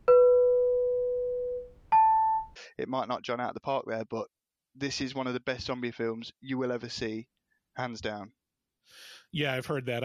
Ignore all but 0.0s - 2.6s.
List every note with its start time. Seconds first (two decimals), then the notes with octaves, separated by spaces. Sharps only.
0.08 B4
1.92 A5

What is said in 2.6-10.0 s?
it might not John out of the park there, but this is one of the best zombie films you will ever see, hands down. Yeah, I've heard that.